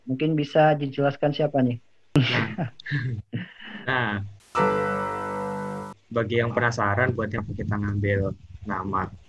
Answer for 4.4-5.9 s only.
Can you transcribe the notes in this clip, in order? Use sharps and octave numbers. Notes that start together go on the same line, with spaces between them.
G1 A4 B4 A#5 D6 E6